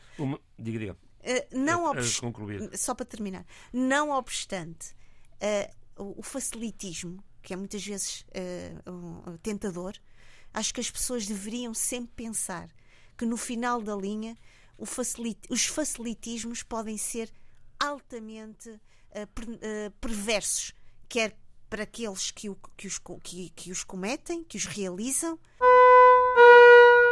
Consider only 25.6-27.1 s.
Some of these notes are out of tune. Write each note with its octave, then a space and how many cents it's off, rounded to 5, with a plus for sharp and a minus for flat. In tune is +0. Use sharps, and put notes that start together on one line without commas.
B4 +25
B4 -40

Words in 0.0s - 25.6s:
Uma, diga, diga. Uh, não obstante, só para terminar, não obstante o facilitismo, que é muitas vezes tentador, acho que as pessoas deveriam sempre pensar que no final da linha facilit os facilitismos podem ser altamente uh, per uh, perversos, quer para aqueles que, o, que, os, que, que, os cometem, que os realizam,